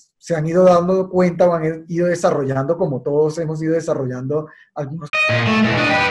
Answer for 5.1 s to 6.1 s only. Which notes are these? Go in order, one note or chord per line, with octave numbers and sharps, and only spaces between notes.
D#5
A#2
A3
B2 E3
D4 D#5
G4 B4